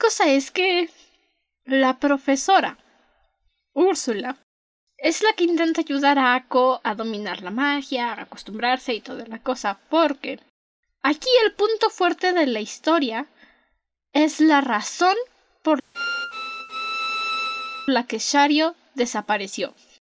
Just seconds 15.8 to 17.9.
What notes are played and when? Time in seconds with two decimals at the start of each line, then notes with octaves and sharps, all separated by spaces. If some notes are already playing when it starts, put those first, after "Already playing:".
15.97 F6
16.34 E6
16.72 E6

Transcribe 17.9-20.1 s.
la que Shario desapareció.